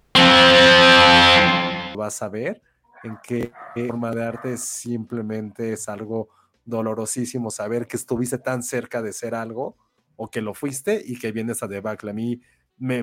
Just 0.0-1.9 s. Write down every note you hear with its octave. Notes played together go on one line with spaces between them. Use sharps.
F3 C4